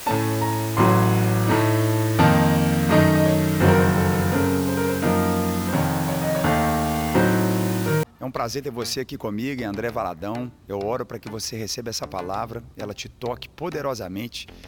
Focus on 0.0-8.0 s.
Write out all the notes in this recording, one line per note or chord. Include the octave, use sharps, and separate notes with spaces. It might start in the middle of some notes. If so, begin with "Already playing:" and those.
A2 A3 C#4 A5
A#5
A1 A2 F#3 C6
A2 A3 D#4
F2 D#3 A#3 D#4 A5
F#2 D#3 A3 D#4 D#5
D#5
C#5
F#1 F2 D#3 F#3 C4 C5
A#4
C5
A4
F#2 C#3 A3 C4 A#4
C5
A#4
C5
F#2 F3 A#3 D#4 A#4
C5
F1 F2 D#3 C#5
C#5
D#5
C#5
D#2 D#3 A3 D#4
A2 F#3 C4 D#4 C5
D#3 A#4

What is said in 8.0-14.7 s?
é um prazer ter você aqui comigo, André Valadão. Eu oro para que você receba essa palavra, ela te toque poderosamente